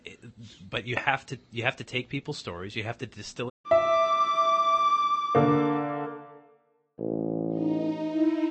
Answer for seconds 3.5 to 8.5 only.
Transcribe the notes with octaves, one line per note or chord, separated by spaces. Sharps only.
E5 D6
D3 A#3
A1
D#4
D#4 E4